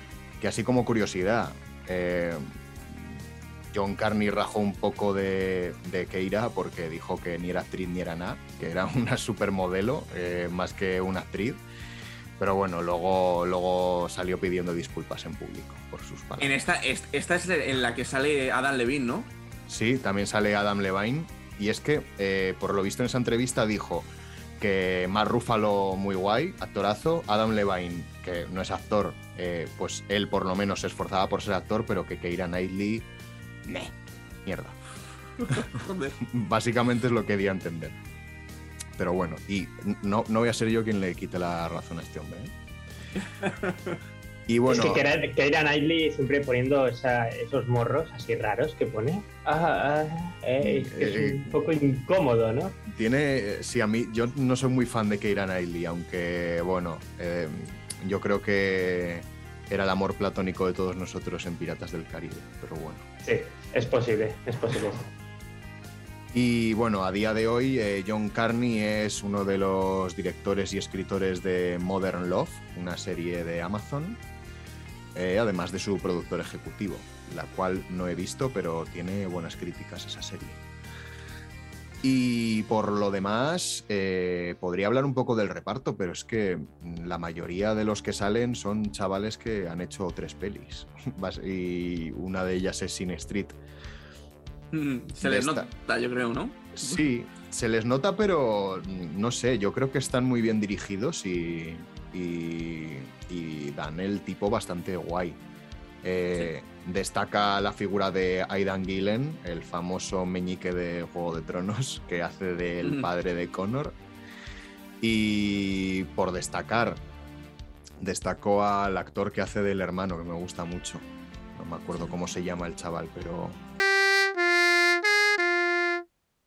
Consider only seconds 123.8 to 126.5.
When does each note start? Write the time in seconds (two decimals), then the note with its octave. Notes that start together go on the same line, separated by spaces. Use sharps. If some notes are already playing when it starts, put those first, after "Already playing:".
Already playing: G4
124.37 F4
125.04 G#4
125.38 F4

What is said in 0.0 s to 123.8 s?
Que así como curiosidad, eh, John Carney rajó un poco de, de Keira porque dijo que ni era actriz ni era nada, que era una supermodelo eh, más que una actriz. Pero bueno, luego, luego salió pidiendo disculpas en público por sus palabras. En esta, es- esta es en la que sale Adam Levine, ¿no? Sí, también sale Adam Levine. Y es que, eh, por lo visto en esa entrevista, dijo que Mark Ruffalo muy guay, actorazo. Adam Levine, que no es actor, eh, pues él por lo menos se esforzaba por ser actor, pero que Keira Knightley, meh, mierda. Básicamente es lo que di a entender. Pero bueno, y no, no voy a ser yo quien le quite la razón a este hombre. ¿eh? Y bueno, Es que Keira- Knightley siempre poniendo esa- esos morros así raros que pone. Ah, ah, eh, es, que es Eh, un poco incómodo, ¿no? Tiene, sí, a mí, yo no soy muy fan de Keira Knightley, aunque, bueno, eh, yo creo que era el amor platónico de todos nosotros en Piratas del Caribe, pero bueno. Sí, es posible, es posible. Y bueno, a día de hoy, eh, John Carney es uno de los directores y escritores de Modern Love, una serie de Amazon, eh, además de su productor ejecutivo, la cual no he visto, pero tiene buenas críticas esa serie. Y por lo demás, eh, podría hablar un poco del reparto, pero es que la mayoría de los que salen son chavales que han hecho tres pelis. Y una de ellas es Sin Street. Mm, Se les esta. nota, yo creo, ¿no? Sí, se les nota, pero mm, no sé, yo creo que están muy bien dirigidos y, y, y dan el tipo bastante guay. Eh, Destaca la figura de Aidan Gillen, el famoso meñique de Juego de Tronos, que hace del padre de Connor. Y por destacar, destacó al actor que hace del hermano, que me gusta mucho. No me acuerdo cómo se llama el chaval, pero,